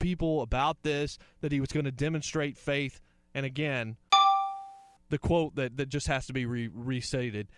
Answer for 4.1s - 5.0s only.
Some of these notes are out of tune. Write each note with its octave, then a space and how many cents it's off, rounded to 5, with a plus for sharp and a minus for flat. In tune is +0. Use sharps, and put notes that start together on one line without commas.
G5 +0 D6 +0